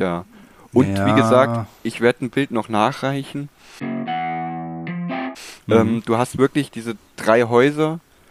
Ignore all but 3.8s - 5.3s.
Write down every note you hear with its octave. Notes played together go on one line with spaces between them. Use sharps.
C#3 A#3
E2 F#5
F3
C4 F4 E5 F5 G5 G#5